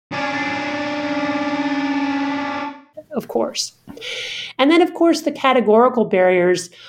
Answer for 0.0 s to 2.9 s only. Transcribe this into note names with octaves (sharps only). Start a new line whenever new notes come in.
C#4 D4